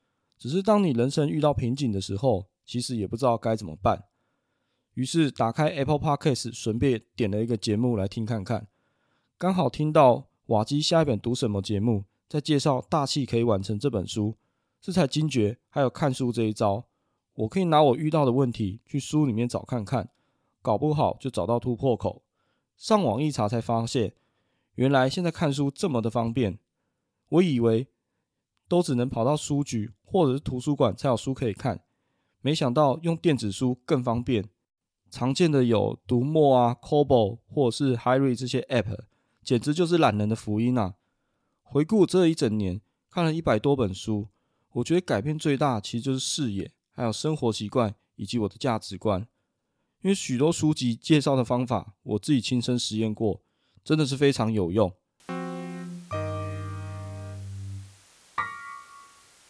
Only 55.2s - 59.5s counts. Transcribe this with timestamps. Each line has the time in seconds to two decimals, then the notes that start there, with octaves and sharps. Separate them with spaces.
55.29 F3 C4 F#4
56.11 G2 D#3 D#5 D6
58.38 C#6 D6 F6 A#6 B6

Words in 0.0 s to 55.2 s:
只是当你人生遇到瓶颈的时候，其实也不知道该怎么办。于是打开 Apple Podcast，顺便点了一个节目来听看看。刚好听到瓦基下一本读什么节目，在介绍《大器可以完成》这本书，这才惊觉还有看书这一招。我可以拿我遇到的问题去书里面找看看，搞不好就找到突破口。上网一查才发现，原来现在看书这么的方便。我以为。都只能跑到书局或者是图书馆才有书可以看，没想到用电子书更方便。常见的有读墨啊、Kobo 或者是 HyRead 这些 App，简直就是懒人的福音啊！回顾这一整年，看了一百多本书，我觉得改变最大其实就是视野，还有生活习惯以及我的价值观。因为许多书籍介绍的方法，我自己亲身实验过，真的是非常有用，